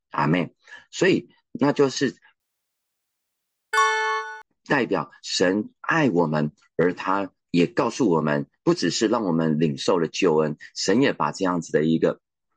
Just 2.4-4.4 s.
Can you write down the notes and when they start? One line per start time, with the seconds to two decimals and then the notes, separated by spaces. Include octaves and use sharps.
3.74 A4 C#6 F#6